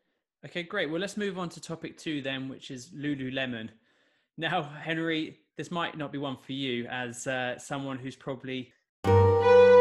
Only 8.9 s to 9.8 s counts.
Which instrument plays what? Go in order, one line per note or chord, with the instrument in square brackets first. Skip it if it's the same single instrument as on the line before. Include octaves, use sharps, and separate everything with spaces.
[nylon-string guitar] G2 A#4
[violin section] B4